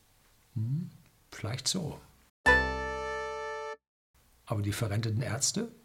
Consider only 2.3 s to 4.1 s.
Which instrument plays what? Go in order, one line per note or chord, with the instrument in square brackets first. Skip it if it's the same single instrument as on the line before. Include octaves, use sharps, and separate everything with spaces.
[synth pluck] C2 B4 [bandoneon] A4 D5 [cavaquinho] A5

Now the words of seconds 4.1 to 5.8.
Aber die verrenteten Ärzte,